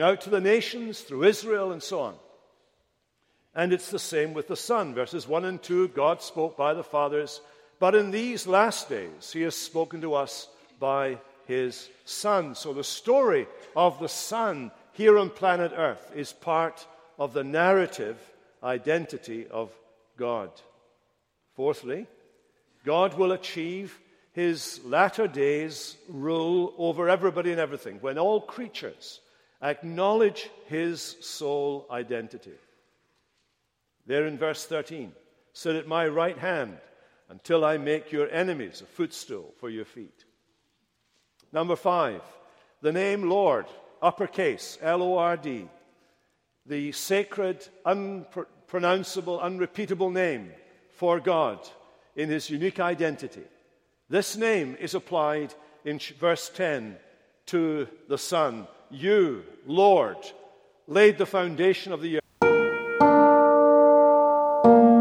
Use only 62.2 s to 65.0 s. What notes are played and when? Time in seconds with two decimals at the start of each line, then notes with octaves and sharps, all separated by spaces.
62.42 A#4
63.00 D4
64.64 A#3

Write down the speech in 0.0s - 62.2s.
out to the nations through Israel, and so on. And it's the same with the Son. Verses 1 and 2 God spoke by the fathers but in these last days, he has spoken to us by his Son. So the story of the Son here on planet Earth is part of the narrative identity of God. Fourthly, God will achieve his latter days rule over everybody and everything when all creatures acknowledge his sole identity. There in verse 13, sit at my right hand until I make your enemies a footstool for your feet. Number five, the name Lord, uppercase, L O R D, the sacred, unpronounceable, unrepeatable name for God in his unique identity. This name is applied in verse 10 to the Son. You, Lord, laid the foundation of the